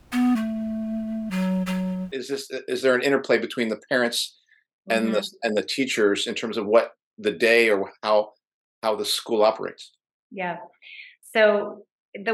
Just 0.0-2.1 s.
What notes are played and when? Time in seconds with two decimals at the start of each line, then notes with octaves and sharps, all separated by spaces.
0.12 B3
0.36 A3
1.31 F#3
1.66 F#3